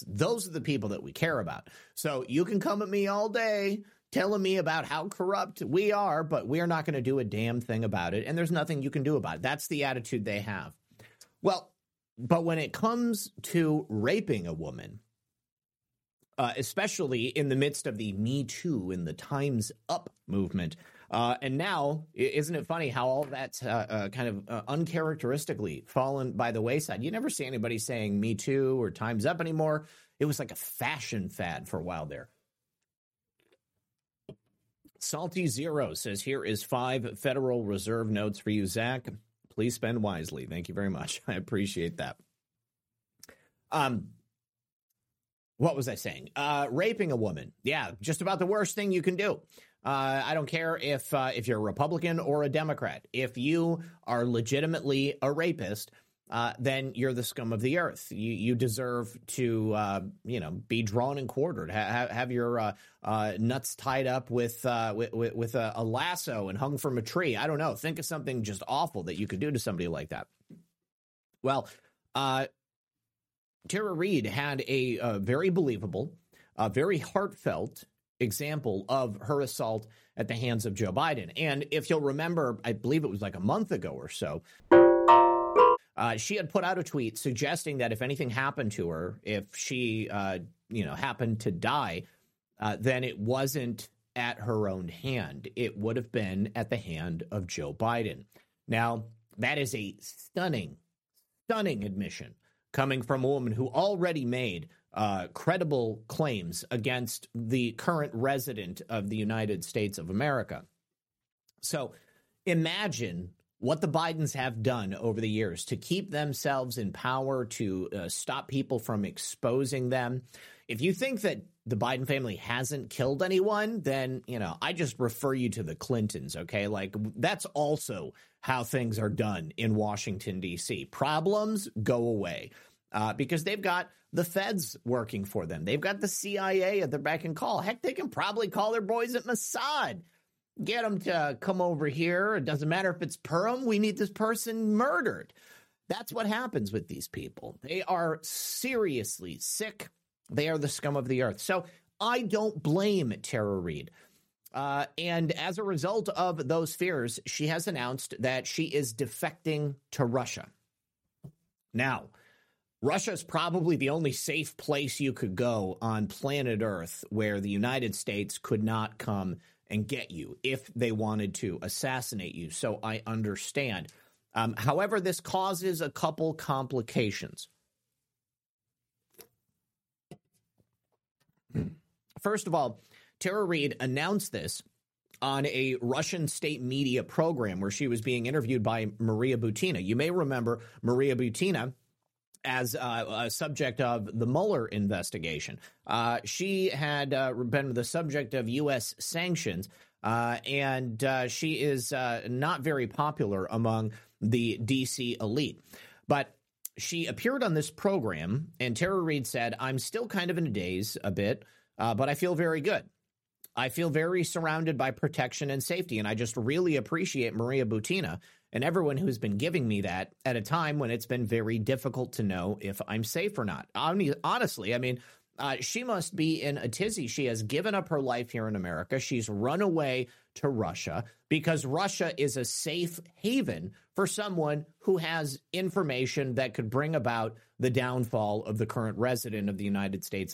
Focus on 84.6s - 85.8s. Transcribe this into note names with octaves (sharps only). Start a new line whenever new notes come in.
F4 G4 C5 D5 G5
D#5 F5 A#5 C6 D6 E6
G#4 A4 B4 B5 C6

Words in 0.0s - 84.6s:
Those are the people that we care about. So you can come at me all day telling me about how corrupt we are, but we're not going to do a damn thing about it. And there's nothing you can do about it. That's the attitude they have. Well, but when it comes to raping a woman, uh, especially in the midst of the Me Too and the Time's Up movement, uh, and now, isn't it funny how all that's uh, uh, kind of uh, uncharacteristically fallen by the wayside? You never see anybody saying Me Too or Time's Up anymore. It was like a fashion fad for a while there. Salty Zero says, Here is five Federal Reserve notes for you, Zak. Please spend wisely. Thank you very much. I appreciate that. Um, what was I saying? Uh, raping a woman. Yeah, just about the worst thing you can do. Uh, I don't care if uh, if you're a Republican or a Democrat. If you are legitimately a rapist, uh, then you're the scum of the earth. You you deserve to uh, you know be drawn and quartered, ha- have your uh, uh nuts tied up with uh, with, with a, a, lasso and hung from a tree. I don't know. Think of something just awful that you could do to somebody like that. Well, uh, Tara Reade had a, a very believable, a very heartfelt example of her assault at the hands of Joe Biden. And if you'll remember, I believe it was like a month ago or so.